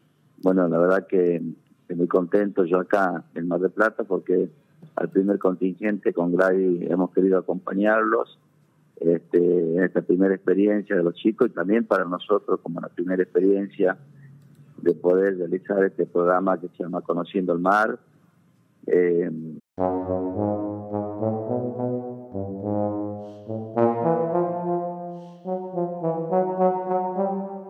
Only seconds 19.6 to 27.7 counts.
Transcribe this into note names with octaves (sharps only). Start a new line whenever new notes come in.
F#2
F#2
G#2
G#2
A2
B2
B2
G2
G#2
A2
A#2
E3
F3
F3
F#3
F3
E3
F#3
F#3
F#3
G3